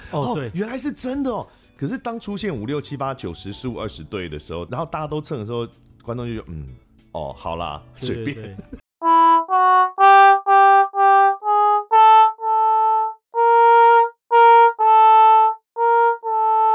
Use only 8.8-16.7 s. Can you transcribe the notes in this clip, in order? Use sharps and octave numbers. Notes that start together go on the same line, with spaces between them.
E4
F#4
G4
G4
G4
G#4
A4
A4
A#4
A#4
A4
A#4
A4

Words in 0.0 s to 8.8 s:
哦，对，原来是真的哦。可是当出现五六七八九十十五二十对的时候，然后大家都蹭的时候。观众就嗯，哦，好啦，随便，